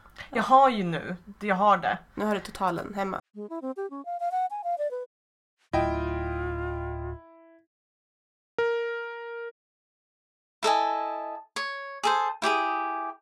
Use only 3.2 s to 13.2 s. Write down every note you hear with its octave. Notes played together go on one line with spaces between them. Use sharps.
G#3
E4
C4
G4
C#4
F5
F5
F#5
G#5
F5
D5
B4
D1 E4 F4 D#5 G5
A#4
E4 A4 D#5 G#5
C#5
G#4 A4 C5
E4 G4 G#4 D#6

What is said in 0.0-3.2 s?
Jag har ju nu, jag har det. Nu har du totalen hemma.